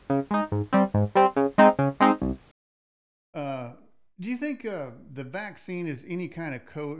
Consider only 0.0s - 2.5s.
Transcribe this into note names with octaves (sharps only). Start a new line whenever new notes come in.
C#3
G#3 D#4
G#2
G3 C4
G#2
G3 C4
C#3
G#3 C4 D#4
C#3
G#3 C4 D#4
C2